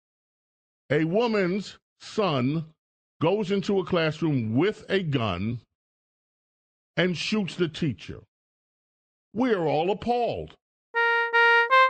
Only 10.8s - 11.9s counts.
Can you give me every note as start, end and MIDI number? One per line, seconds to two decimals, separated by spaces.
10.95 11.26 70
11.33 11.63 70
11.71 11.85 72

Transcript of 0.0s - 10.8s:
a woman's son goes into a classroom with a gun and shoots the teacher. We are all appalled.